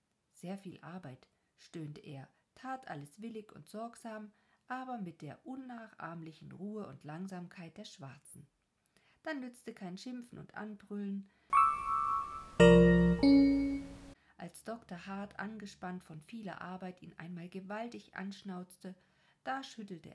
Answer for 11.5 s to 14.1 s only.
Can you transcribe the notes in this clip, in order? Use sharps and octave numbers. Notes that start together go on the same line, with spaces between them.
C#6 D6 E6
C2 F3 A#4 D5 A#6
A1 C#4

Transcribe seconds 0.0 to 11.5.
Sehr viel Arbeit, stöhnte er, tat alles willig und sorgsam, aber mit der unnachahmlichen Ruhe und Langsamkeit der Schwarzen. Dann nützte kein Schimpfen und Anbrüllen.